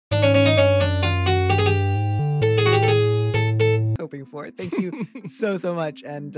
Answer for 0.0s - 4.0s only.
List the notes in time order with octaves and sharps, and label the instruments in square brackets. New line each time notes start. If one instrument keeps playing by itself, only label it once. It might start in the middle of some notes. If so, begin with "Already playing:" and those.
[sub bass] G#2 [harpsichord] D4
[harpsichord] C#4
C#4
D#4
[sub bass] G2 [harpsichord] C#4
[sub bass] F#2 [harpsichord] D4
[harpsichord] F4
F#4
[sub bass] G2 [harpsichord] G4
[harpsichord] G#4
G4
[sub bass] G#2
D3
[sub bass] A2 [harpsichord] A4
[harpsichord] G#4
F#4
G4
A4
G#4
[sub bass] A2 [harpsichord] A4
[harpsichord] A4